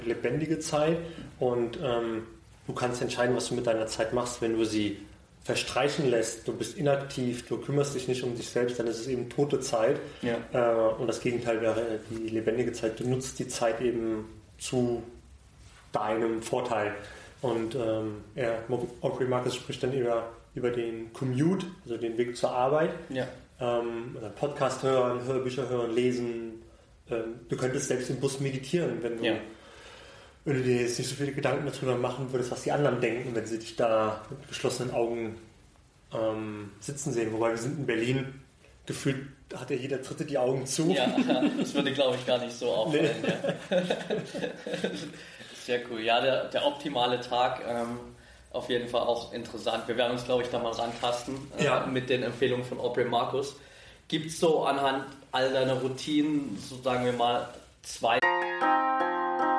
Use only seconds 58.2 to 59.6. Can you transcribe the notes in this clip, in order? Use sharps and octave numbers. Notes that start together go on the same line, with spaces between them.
F3 A#5
G#5
C4 D#4 G5
F3 G#5
C4 D#4